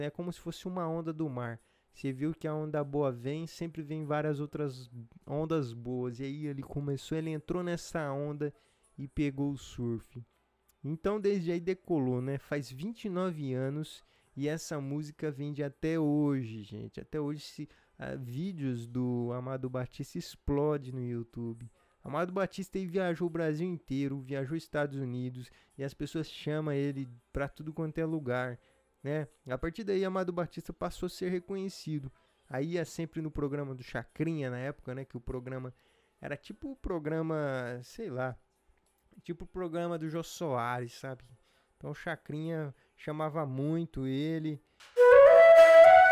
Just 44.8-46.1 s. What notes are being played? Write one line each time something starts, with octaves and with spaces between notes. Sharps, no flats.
B4
C#5
E5
E5
F#5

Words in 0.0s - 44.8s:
É como se fosse uma onda do mar. Você viu que a onda boa vem, sempre vem várias outras ondas boas. E aí ele começou, ele entrou nessa onda e pegou o surf. Então desde aí decolou, né? Faz 29 anos e essa música vende até hoje, gente. Até hoje se uh, vídeos do Amado Batista explode no YouTube. Amado Batista ele viajou o Brasil inteiro, viajou Estados Unidos e as pessoas chamam ele para tudo quanto é lugar, né? A partir daí Amado Batista passou a ser reconhecido. Aí ia sempre no programa do Chacrinha na época, né, que o programa era tipo o programa, sei lá, tipo o programa do Jô Soares, sabe? Então o Chacrinha chamava muito ele,